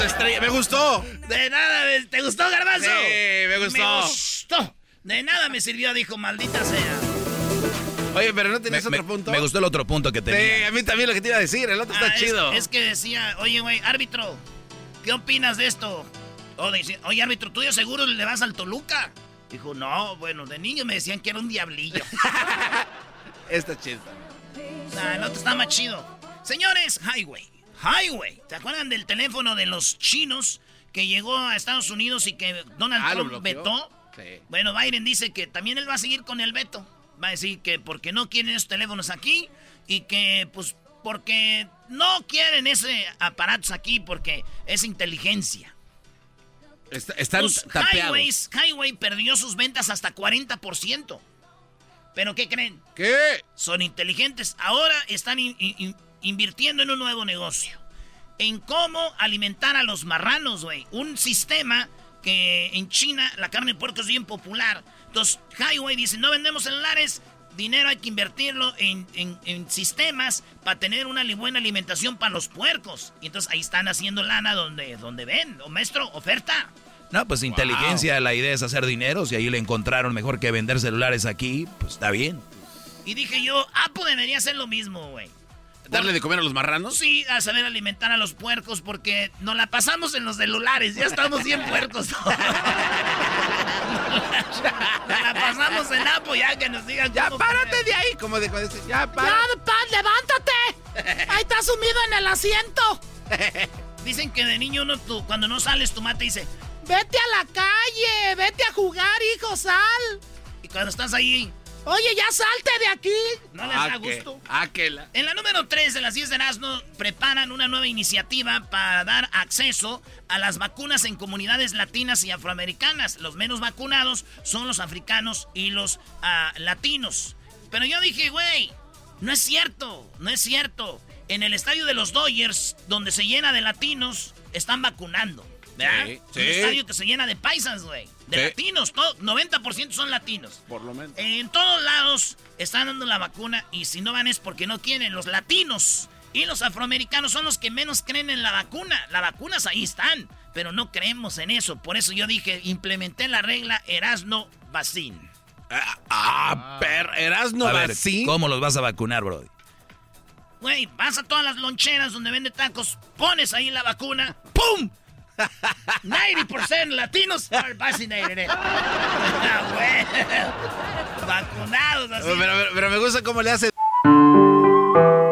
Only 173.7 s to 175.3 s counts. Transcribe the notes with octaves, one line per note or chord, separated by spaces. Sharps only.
A5
B5
D3 C6
G3
G4
E3 D6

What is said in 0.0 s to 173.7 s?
su estrella. Me gustó. De nada, me- ¿te gustó, Garbanzo? Sí, me gustó. Me gustó. De nada me sirvió, dijo, maldita sea. Oye, pero no tenías Me, otro punto. me gustó el otro punto que Sí, tenía. a mí también lo que te iba a decir. El otro Ah, está es- chido. Es, que decía, oye, güey, árbitro, ¿qué opinas de esto? O dice, oye, árbitro, ¿tú de seguro le vas al Toluca? Dijo, no, bueno, de niño me decían que era un diablillo. Está chido. Nah, el otro está más chido. Señores, Highway. Highway. ¿Se acuerdan del teléfono de los chinos que llegó a Estados Unidos y que Donald Ah, ¿lo Trump vetó? Sí. Bueno, Biden dice que también él va a seguir con el veto. Va a decir que porque no quieren esos teléfonos aquí y que pues porque no quieren ese aparatos aquí porque es inteligencia. Está- están Los. Highways, Highway perdió sus ventas hasta 40%. ¿Pero qué creen? ¿Qué? Son inteligentes. Ahora están in- in- invirtiendo en un nuevo negocio. En cómo alimentar a los marranos, güey. Un sistema que en China la carne de puerco es bien popular. Entonces, Highway dice, no vendemos celulares, dinero hay que invertirlo en, en- en sistemas para tener una buena alimentación para los puercos. Y entonces ahí están haciendo lana donde, donde ven. O maestro, oferta. No, pues inteligencia, la idea es hacer dinero. Si ahí le encontraron mejor que vender celulares aquí, pues está bien. Y dije yo, Apple debería hacer lo mismo, güey. ¿Darle de comer a los marranos? Sí, a saber alimentar a los puercos porque nos la pasamos en los celulares. Ya estamos bien puercos. nos la pasamos en Apo ya que nos digan Ya párate comer. de ahí, como de cuando dice, ya párate. Paz, levántate. Ahí está sumido en el asiento. Dicen que de niño uno, tú, cuando no sales, tu mate dice, vete a la calle, vete a jugar, hijo, sal. Y cuando estás ahí, oye, ya salte de aquí. No les da Ah, gusto. En la número 3 de las 10 de Erasmo preparan una nueva iniciativa para dar acceso a las vacunas en comunidades latinas y afroamericanas. Los menos vacunados son los africanos y los ah, latinos. Pero yo dije, güey, no es cierto, no es cierto. En el estadio de los Dodgers, donde se llena de latinos, están vacunando. ¿Verdad? Sí, Un sí. estadio que se llena de paisas, güey. De Sí. latinos, todo, 90% son latinos. Por lo menos. En todos lados están dando la vacuna y si no van es porque no quieren. Los latinos y los afroamericanos son los que menos creen en la vacuna. Las vacunas ahí están, pero no creemos en eso. Por eso yo dije, implementé la regla Erasno Vaccine. Ah, per, Erasno a ver, Vacín. ¿cómo los vas a vacunar, bro? Güey, vas a todas las loncheras donde vende tacos, pones ahí la vacuna, ¡pum! 90% latinos are vaccinated. Ah, güey. Vacunados así. Pero, pero- pero me gusta cómo le hace